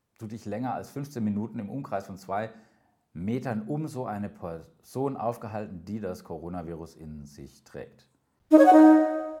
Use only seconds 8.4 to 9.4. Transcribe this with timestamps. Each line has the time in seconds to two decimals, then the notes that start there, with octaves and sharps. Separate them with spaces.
8.51 D#4
8.59 C#5
8.66 F#5
8.73 D#4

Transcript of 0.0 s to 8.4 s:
du dich länger als 15 Minuten im Umkreis von zwei Metern um so eine Person aufgehalten, die das Coronavirus in sich trägt?